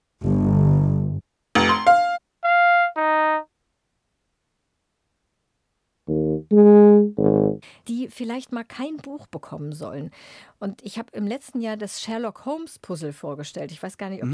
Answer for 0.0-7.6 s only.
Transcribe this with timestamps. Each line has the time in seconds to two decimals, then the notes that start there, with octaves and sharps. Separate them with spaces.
0.23 G1
1.55 F1
1.69 C6
1.87 F5
2.44 F5
2.97 D#4
6.07 D#2
6.52 G#3
7.17 G#1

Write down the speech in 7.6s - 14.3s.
die vielleicht mal kein Buch bekommen sollen. Und ich habe im letzten Jahr das Sherlock Holmes Puzzle vorgestellt. Ich weiß gar nicht, ob mhm.